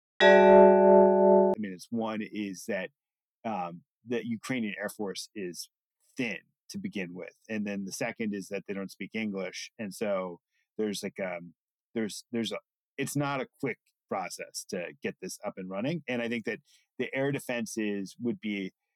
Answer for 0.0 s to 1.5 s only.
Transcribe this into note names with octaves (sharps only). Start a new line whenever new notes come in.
G3 F#4 G#4 D5 E5 A5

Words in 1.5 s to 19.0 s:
I mean, it's one is that um, the Ukrainian Air Force is thin to begin with, and then the second is that they don't speak English, and so there's like um, there's there's a it's not a quick process to get this up and running, and I think that the air defenses would be